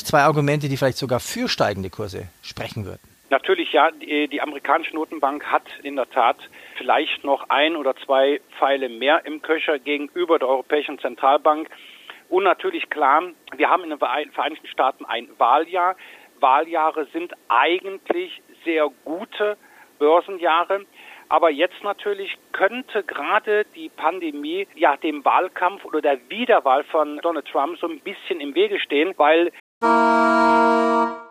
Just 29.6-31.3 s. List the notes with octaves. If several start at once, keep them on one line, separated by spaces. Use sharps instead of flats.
A#3 E4 A#4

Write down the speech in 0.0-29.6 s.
zwei Argumente, die vielleicht sogar für steigende Kurse sprechen würden. Natürlich ja, die, die amerikanische Notenbank hat in der Tat vielleicht noch ein oder zwei Pfeile mehr im Köcher gegenüber der Europäischen Zentralbank. Und natürlich klar, wir haben in den Vereinigten Staaten ein Wahljahr. Wahljahre sind eigentlich sehr gute Börsenjahre. Aber jetzt natürlich könnte gerade die Pandemie ja dem Wahlkampf oder der Wiederwahl von Donald Trump so ein bisschen im Wege stehen, weil